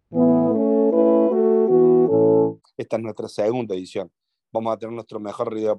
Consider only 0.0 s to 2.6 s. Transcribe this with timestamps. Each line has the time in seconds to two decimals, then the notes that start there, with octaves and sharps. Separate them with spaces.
0.11 A2 E3 B3 E4
0.51 A3 C#4 A4
0.90 A3 C#4 E4 B4
1.29 A3 F#4 A4
1.68 E3 B3 F#4
2.06 A2 E3 C#4 A4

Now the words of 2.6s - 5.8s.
esta es nuestra segunda edición. Vamos a tener nuestro mejor Río